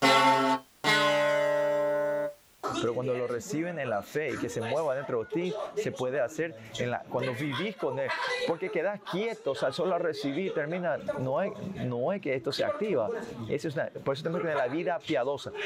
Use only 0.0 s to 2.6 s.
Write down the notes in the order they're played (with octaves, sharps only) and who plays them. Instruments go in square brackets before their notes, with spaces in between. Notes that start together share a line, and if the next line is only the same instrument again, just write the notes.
[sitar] C3 A3 C4
D3 G#3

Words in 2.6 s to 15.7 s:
pero cuando lo reciben en la fe y que se mueva dentro de ti, se puede hacer en la, cuando vivís con Él. Porque quedas quieto, o sea, solo recibir termina, no es, no es que esto se activa. Eso es por eso tenemos que tener la vida piadosa.